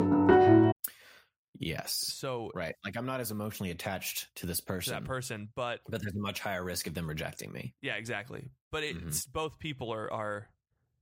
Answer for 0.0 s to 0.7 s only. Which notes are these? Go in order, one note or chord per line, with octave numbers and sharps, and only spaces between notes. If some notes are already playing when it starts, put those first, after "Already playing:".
Already playing: G2 F#3 A4
G2
G3 F#4
A2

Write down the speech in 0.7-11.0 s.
yes So right like i'm not as emotionally attached to this to person that person, but but there's a much higher risk of them rejecting me yeah, exactly. But Mm-hmm. it's both people are are